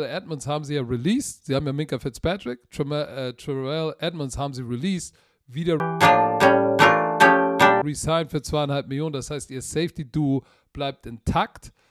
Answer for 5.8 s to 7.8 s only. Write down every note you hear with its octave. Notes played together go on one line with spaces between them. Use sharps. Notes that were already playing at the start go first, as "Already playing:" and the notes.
Already playing: E3 G4
A2 F3 A#3 D4 F4
A2 G3 C#4
E3 A3 D4 F4 A#4
F3 A3 C#4 G4
A#2 G3 D4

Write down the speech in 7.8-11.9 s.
resigned für zweieinhalb Millionen. Das heißt, ihr Safety-Duo bleibt intakt.